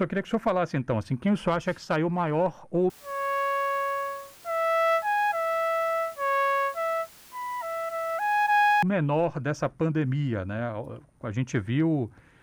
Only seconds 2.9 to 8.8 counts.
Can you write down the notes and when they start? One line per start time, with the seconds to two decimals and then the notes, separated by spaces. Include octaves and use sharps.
3.04 C#5
4.47 E5
5.04 G#5
5.33 E5
6.19 C#5
6.76 E5
7.34 B5
7.62 E5
7.90 E5
8.19 G#5
8.48 G#5